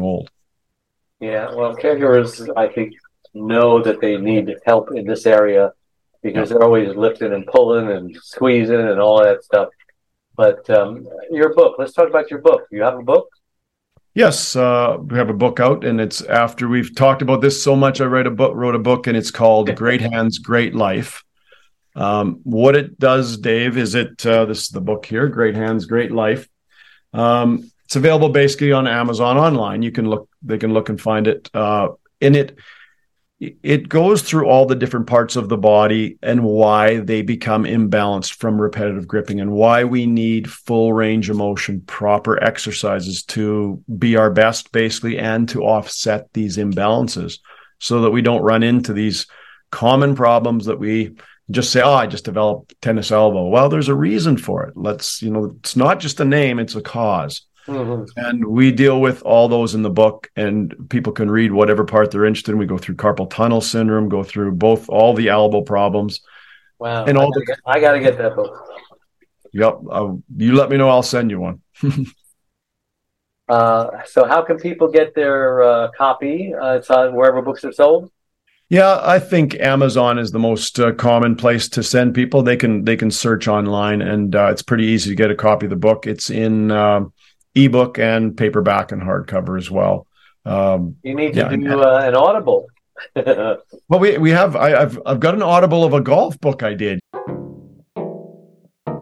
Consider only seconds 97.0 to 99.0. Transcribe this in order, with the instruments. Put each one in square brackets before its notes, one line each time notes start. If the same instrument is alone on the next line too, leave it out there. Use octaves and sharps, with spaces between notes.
[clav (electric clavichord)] F#4 G4 B4 C5 G#5
C#2 G2 F3
E3 F#3 G3 A3
D2 E3 A#3 A4 D#5 A#5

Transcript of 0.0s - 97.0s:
old. Yeah, well, caregivers, I think, know that they need help in this area because they're always lifting and pulling and squeezing and all that stuff. But um, your book, let's talk about your book. You have a book? Yes, uh, we have a book out, and it's after we've talked about this so much. I write a book, wrote a book, and it's called "Great Hands, Great Life." Um, what it does, Dave, is it uh, this is the book here, "Great Hands, Great Life." Um, it's available basically on Amazon online. You can look; they can look and find it. Uh, in it, it goes through all the different parts of the body and why they become imbalanced from repetitive gripping and why we need full range of motion, proper exercises to be our best, basically, and to offset these imbalances so that we don't run into these common problems that we just say, oh, I just developed tennis elbow. Well, there's a reason for it. Let's, you know, it's not just a name, it's a cause. Mm-hmm. And we deal with all those in the book, and people can read whatever part they're interested in. We go through carpal tunnel syndrome, go through both all the elbow problems. Wow. And all I got to get that book. Yep. Uh, you let me know. I'll send you one. uh, so, how can people get their uh, copy? Uh, it's on wherever books are sold. Yeah, I think Amazon is the most uh, common place to send people. They can they can search online, and uh, it's pretty easy to get a copy of the book. It's in uh, ebook and paperback and hardcover as well. Um, you need to yeah, do uh, an Audible. well, we we have I, have I've got an Audible of a golf book I did